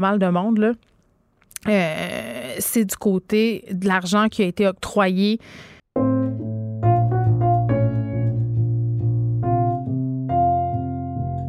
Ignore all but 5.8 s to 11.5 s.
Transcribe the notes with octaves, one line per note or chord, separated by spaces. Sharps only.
A2 C4 C5
A2
A#1 F4 F5
F#4 F#5
A#1
F4 F5
A2 C#4 C#5
A#1
A#1
A#1
C3 F4 F5
C3
F2 F4 F5
C3
F1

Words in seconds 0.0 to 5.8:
mal de monde, là. Euh, c'est du côté de l'argent qui a été octroyé